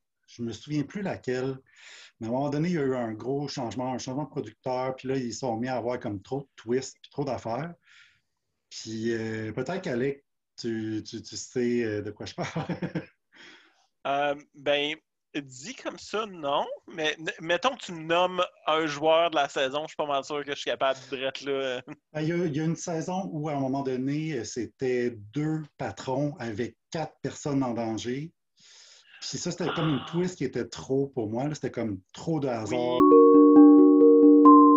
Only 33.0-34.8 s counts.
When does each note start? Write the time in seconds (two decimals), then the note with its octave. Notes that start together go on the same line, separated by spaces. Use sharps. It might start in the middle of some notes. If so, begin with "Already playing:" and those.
Already playing: D4 F#4 C#6
33.11 A#4
33.34 D4
33.56 D4
33.78 F#4
34.01 A#4
34.23 D4
34.45 D4 C6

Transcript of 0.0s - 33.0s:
je me souviens plus laquelle, mais à un moment donné, il y a eu un gros changement, un changement de producteur, puis là, ils sont mis à avoir comme trop de twists, puis trop d'affaires. Puis euh, peut-être qu'Alec, tu, tu, tu sais euh, de quoi je parle. Euh, ben, dit comme ça, non. Mais mettons que tu nommes un joueur de la saison, je suis pas mal sûr que je suis capable d'être là. Ben, Il y, a, il y a une saison où, à un moment donné, c'était deux patrons avec quatre personnes en danger. Puis ça, c'était comme une twist qui était trop pour moi. C'était comme trop de hasard,